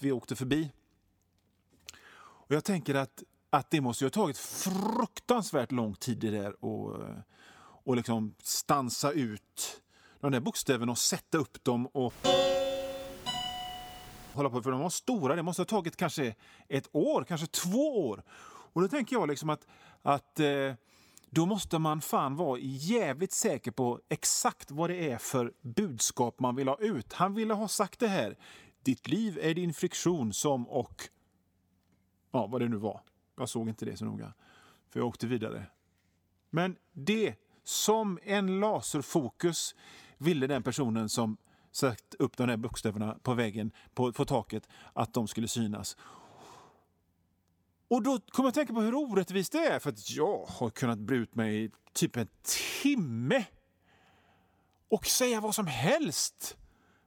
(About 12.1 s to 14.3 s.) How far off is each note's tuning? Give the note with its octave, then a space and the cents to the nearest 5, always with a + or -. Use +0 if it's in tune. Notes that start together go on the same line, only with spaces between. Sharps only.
C#4 -40 F#4 +0 C5 +0
F#5 -20 B5 +0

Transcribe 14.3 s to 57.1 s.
hålla på. För de var stora. Det måste ha tagit kanske ett år, kanske två år. Och då tänker jag liksom att, att eh, då måste man fan vara jävligt säker på exakt vad det är för budskap man vill ha ut. Han ville ha sagt det här. Ditt liv är din friktion som och... Ja, vad det nu var. Jag såg inte det så noga, för jag åkte vidare. Men det, som en laserfokus, ville den personen som satt upp de där bokstäverna på väggen, på, på taket, att de skulle synas. Och då kommer jag att tänka på hur orättvist det är, för att jag har kunnat bre ut mig i typ en timme och säga vad som helst.